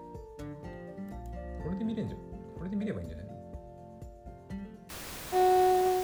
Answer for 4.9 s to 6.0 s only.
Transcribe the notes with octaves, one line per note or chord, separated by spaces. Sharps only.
F#4